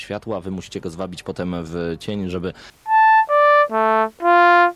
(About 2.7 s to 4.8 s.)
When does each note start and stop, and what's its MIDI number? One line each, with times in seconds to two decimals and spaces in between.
2.88 3.21 81
3.30 3.63 74
3.72 4.04 57
4.23 4.67 65